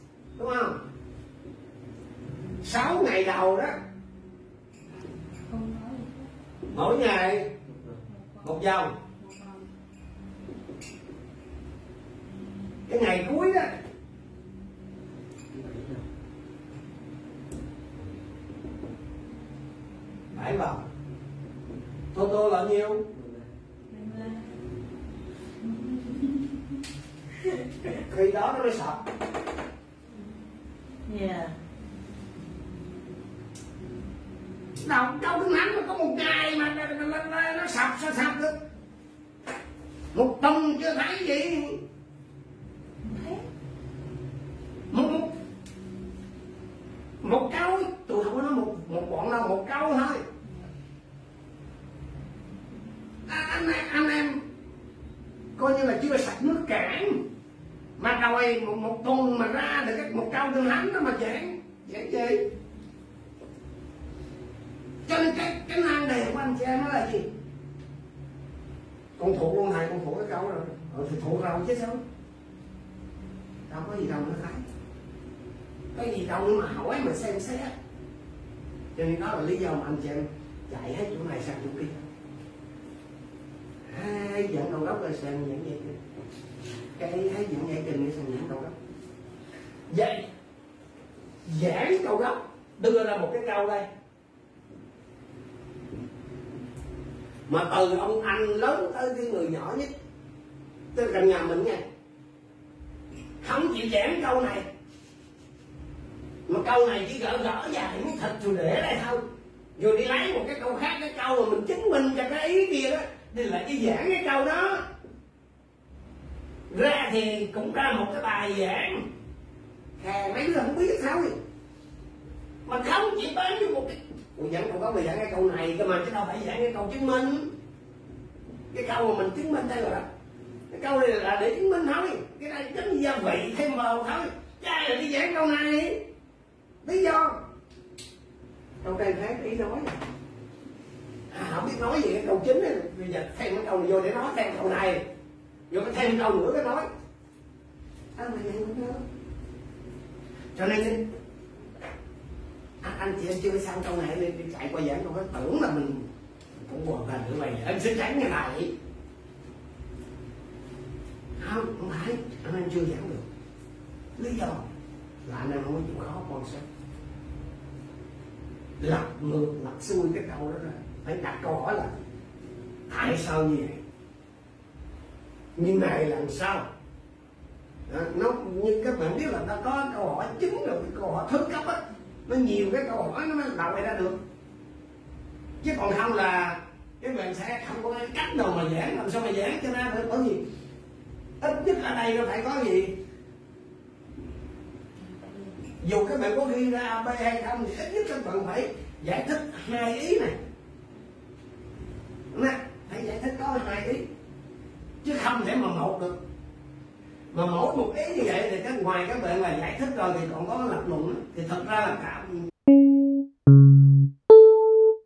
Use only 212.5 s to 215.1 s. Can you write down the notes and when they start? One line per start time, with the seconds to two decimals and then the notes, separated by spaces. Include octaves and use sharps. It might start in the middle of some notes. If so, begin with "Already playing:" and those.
212.68 C#4
213.47 C#3
214.30 A4